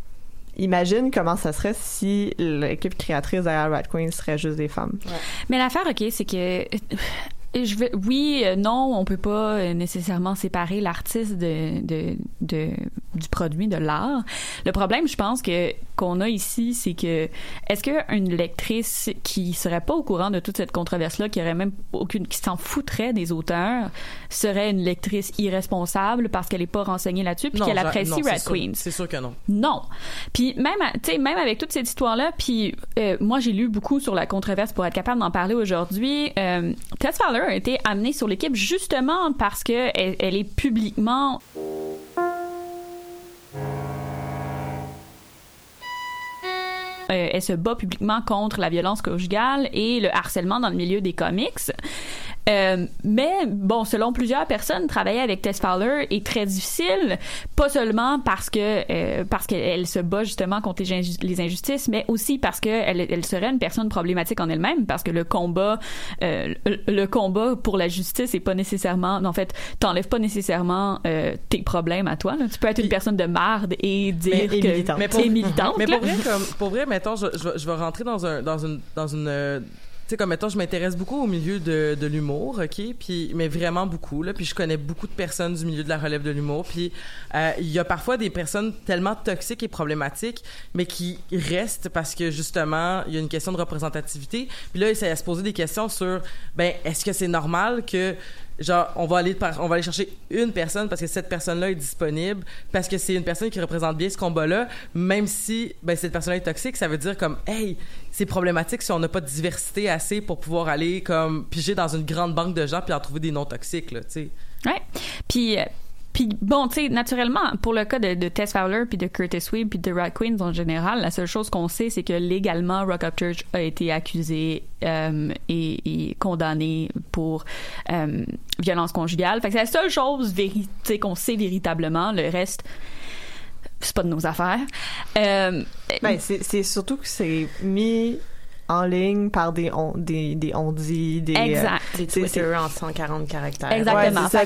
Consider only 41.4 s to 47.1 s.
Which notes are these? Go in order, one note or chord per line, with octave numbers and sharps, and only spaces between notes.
D#2
F4
C2 F2 G#2 C#3
B5
F#4